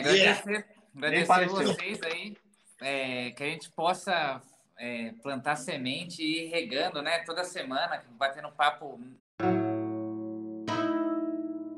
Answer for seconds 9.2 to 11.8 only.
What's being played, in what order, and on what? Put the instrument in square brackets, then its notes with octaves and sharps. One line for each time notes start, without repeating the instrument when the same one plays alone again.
[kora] A2 F#3
[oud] D#4 E4 [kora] D#5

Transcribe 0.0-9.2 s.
Agradecer, yeah. agradecer vocês aí, é, que a gente possa é, plantar semente e ir regando, né? Toda semana, batendo papo,